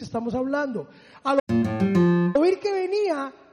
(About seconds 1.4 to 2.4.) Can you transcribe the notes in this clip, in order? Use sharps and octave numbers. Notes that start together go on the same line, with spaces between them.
A#2
A2
G3
F3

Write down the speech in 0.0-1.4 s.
que estamos hablando. Al